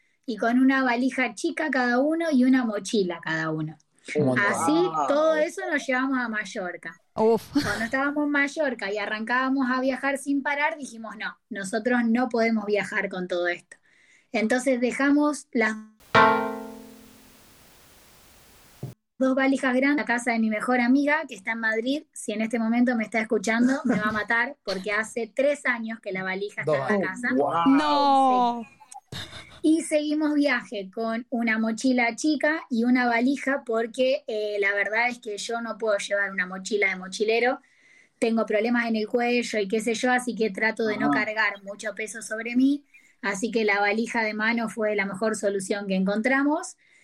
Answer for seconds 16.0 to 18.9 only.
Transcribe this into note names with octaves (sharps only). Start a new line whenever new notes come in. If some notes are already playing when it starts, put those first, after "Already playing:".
A3 C4 A#4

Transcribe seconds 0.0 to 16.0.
Y con una valija chica cada uno y una mochila cada uno. Así, todo eso nos llevamos a Mallorca. Cuando estábamos en Mallorca y arrancábamos a viajar sin parar, dijimos, no, nosotros no podemos viajar con todo esto. Entonces dejamos las